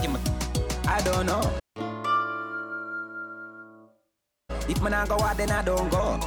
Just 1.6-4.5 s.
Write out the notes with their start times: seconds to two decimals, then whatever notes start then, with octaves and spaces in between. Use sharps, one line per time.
1.76 A2 D4 F4
2.04 D5 F6